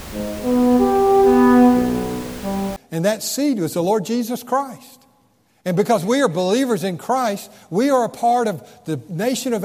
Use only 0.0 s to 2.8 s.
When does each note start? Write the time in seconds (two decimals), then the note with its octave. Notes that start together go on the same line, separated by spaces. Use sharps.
0.12 G#2
0.43 B3
0.79 G4
1.24 B3
1.74 B1
2.42 G3